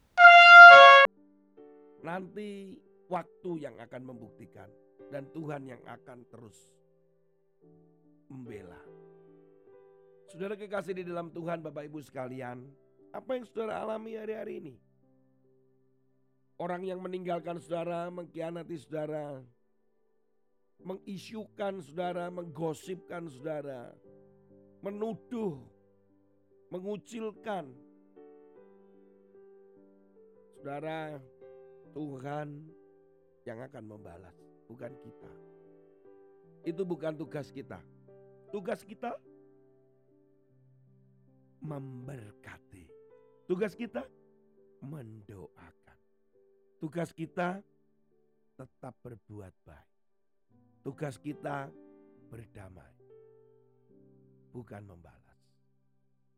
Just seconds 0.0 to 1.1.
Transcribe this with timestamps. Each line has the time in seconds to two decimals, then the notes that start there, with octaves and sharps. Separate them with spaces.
0.19 F5
0.70 C#5